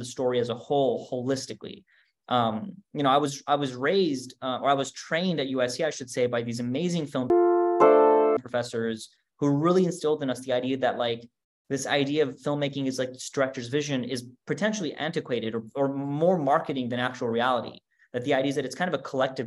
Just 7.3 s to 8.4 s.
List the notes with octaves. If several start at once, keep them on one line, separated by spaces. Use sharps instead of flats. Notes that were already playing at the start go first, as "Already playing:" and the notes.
Already playing: F4 A4
A3 D4 A4 C5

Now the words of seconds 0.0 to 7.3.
story as a whole, holistically. Um, you know, I was I was raised uh, or I was trained at USC, I should say, by these amazing film